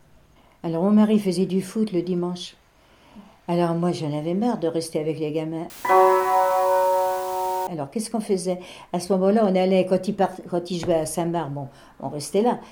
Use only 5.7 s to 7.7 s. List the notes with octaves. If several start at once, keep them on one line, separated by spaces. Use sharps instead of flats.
F#3 B5